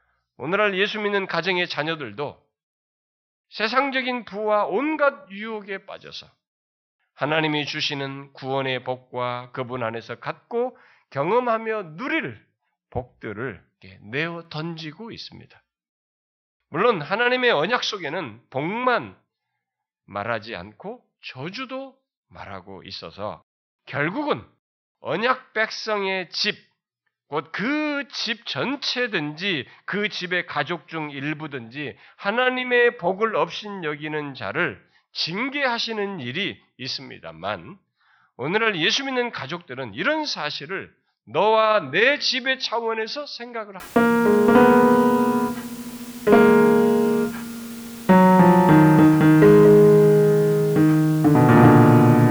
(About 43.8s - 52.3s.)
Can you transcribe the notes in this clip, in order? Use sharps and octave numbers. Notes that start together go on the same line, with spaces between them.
A#3
G#3
A#3
B3
G#3
A#3
F#3
F3
D#3
D#3
D#3
G#3
G#3
D#3
D3
B2
A#2
B2
D3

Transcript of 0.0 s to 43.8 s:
오늘날 예수 믿는 가정의 자녀들도 세상적인 부와 온갖 유혹에 빠져서 하나님이 주시는 구원의 복과 그분 안에서 갖고 경험하며 누릴 복들을 내어 던지고 있습니다. 물론 하나님의 언약 속에는 복만 말하지 않고 저주도 말하고 있어서 결국은 언약 백성의 집, 곧그집 전체든지 그 집의 가족 중 일부든지 하나님의 복을 없인 여기는 자를 징계하시는 일이 있습니다만 오늘날 예수 믿는 가족들은 이런 사실을 너와 내 집의 차원에서 생각을